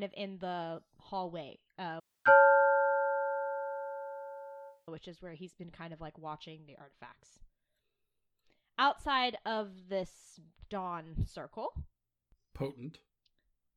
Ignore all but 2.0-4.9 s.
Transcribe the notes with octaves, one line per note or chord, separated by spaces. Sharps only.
C#5 A5 F6 G6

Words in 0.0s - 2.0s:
of in the hallway, uh,